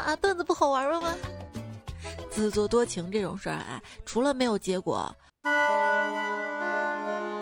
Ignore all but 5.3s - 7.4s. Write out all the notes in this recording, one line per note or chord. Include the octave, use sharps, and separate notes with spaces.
D4 B5
G#3
G#3
G#3
D4
F4
G#3
G#3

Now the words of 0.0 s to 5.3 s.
啊，段子不好玩了吗？自作多情这种事儿啊，除了没有结果，